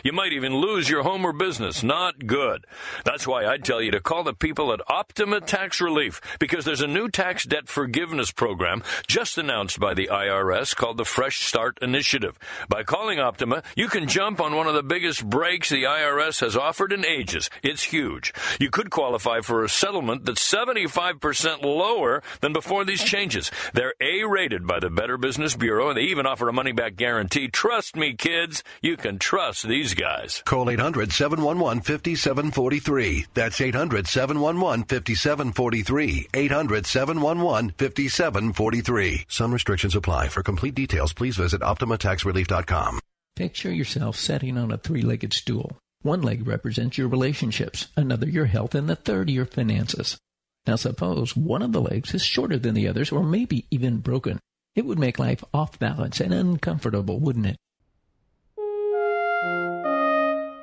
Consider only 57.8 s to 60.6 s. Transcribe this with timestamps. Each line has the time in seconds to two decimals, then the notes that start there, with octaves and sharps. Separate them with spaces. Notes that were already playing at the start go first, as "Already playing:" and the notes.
58.58 G#4
58.94 F5
59.43 F3
59.85 C#4 D#5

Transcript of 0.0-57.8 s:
You might even lose your home or business. Not good. That's why I'd tell you to call the people at Optima Tax Relief, because there's a new tax debt forgiveness program just announced by the IRS called the Fresh Start Initiative. By calling Optima, you can jump on one of the biggest breaks the IRS has offered in ages. It's huge. You could qualify for a settlement that's 75% lower than before these changes. They're A rated by the Better Business Bureau, and they even offer a money back guarantee. Trust me, kids, you can trust these guys. Call 800 711 5743. That's 800 711 5743. 800 711 5743. Some restrictions apply. For complete details, please visit OptimaTaxRelief.com. Picture yourself sitting on a three legged stool. One leg represents your relationships, another your health, and the third your finances. Now, suppose one of the legs is shorter than the others, or maybe even broken. It would make life off balance and uncomfortable, wouldn't it?